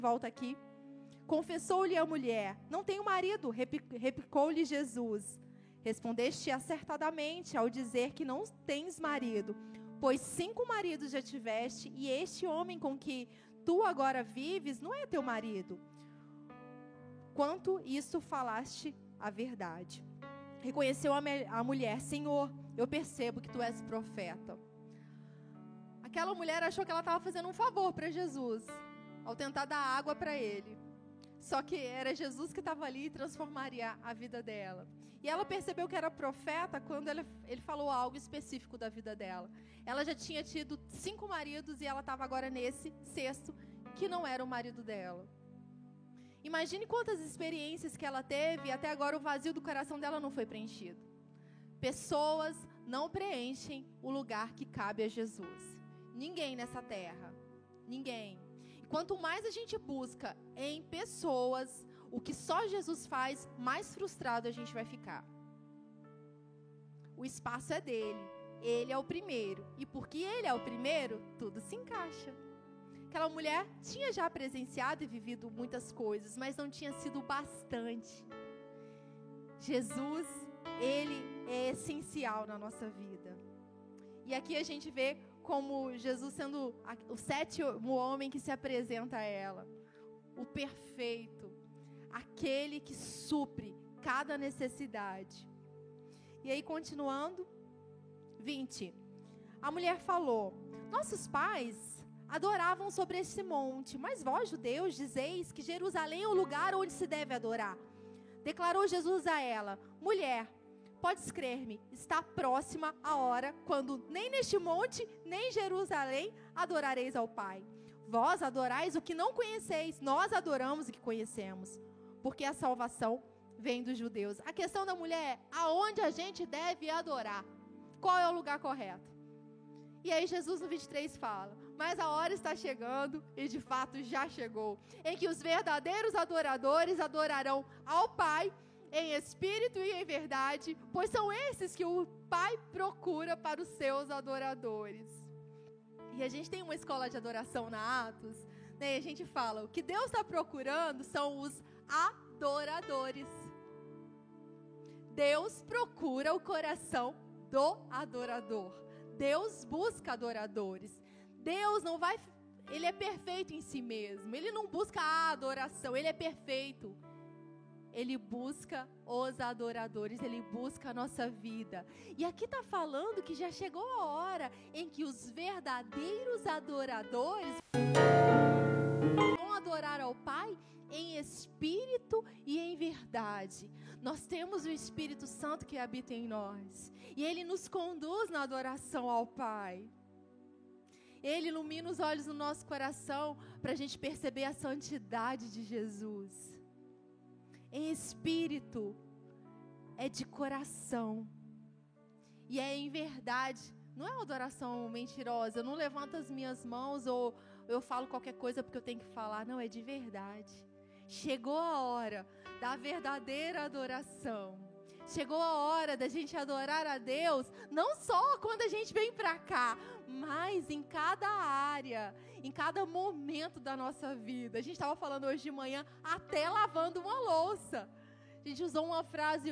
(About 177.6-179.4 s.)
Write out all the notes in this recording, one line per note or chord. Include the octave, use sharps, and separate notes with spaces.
C#3 B3 G#5
A2 F3 C#5 D#5 A#5
A#3 D4 A#4
D#3
G#4 B4 C6